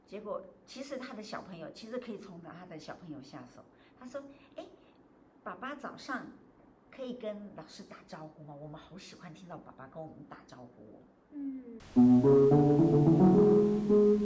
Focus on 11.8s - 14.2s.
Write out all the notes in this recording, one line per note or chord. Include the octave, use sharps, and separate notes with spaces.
B2
C#3
D3
E3
D3
E3
F#3
G#3
G#3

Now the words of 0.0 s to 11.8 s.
结果其实他的小朋友其实可以从他的小朋友下手。他说：“哎，爸爸早上可以跟老师打招呼吗？我们好喜欢听到爸爸跟我们打招呼。”嗯，